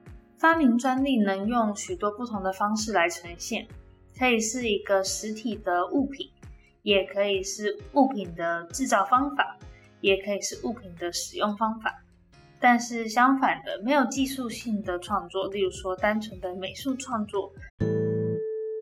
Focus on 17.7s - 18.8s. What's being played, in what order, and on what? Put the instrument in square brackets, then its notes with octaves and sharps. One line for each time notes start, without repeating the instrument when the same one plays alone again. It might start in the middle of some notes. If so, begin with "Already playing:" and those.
[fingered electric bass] A2 E3 G3 [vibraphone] A4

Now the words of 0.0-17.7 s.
发明专利能用许多不同的方式来呈现，可以是一个实体的物品，也可以是物品的制造方法，也可以是物品的使用方法。但是相反的，没有技术性的创作，例如说单纯的美术创作，